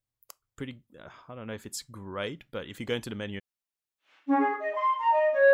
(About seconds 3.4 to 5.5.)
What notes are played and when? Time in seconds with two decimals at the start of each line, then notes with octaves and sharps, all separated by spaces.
4.27 C#4
4.39 G#4
4.59 D#5
4.74 C6
4.99 A#5
5.13 D#5
5.33 C#5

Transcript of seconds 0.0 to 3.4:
pretty uh, i don't know if it's great but if you go into the menu